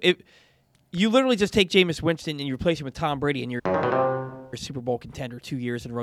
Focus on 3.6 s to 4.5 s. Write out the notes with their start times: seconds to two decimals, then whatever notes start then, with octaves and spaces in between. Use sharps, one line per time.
3.65 F#2
3.74 D#3
3.83 B2
3.92 C3